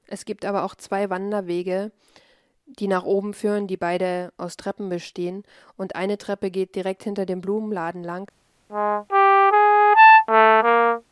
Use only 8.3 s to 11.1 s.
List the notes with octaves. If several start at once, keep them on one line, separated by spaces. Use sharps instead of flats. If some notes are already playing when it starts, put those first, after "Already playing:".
G#3
G4
G#4
A5
A3
A#3